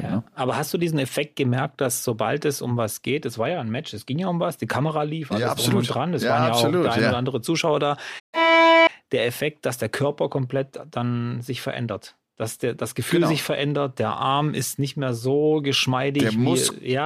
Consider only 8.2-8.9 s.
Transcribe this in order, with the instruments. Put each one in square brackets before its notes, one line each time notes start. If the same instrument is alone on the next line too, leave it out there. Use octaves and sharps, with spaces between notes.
[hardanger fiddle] E4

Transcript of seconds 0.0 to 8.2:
Ja. Ne? Aber hast du diesen Effekt gemerkt, dass sobald es um was geht, es war ja ein Match, es ging ja um was, die Kamera lief, alles ja, absolut. dran, es ja, waren ja absolut, auch der ein oder andere Zuschauer da,